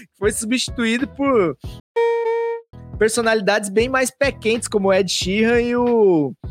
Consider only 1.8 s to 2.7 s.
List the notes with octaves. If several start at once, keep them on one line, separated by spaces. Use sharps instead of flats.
A#4
A#4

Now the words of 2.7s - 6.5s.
personalidades bem mais pé quentes, como o Ed Sheeran e o,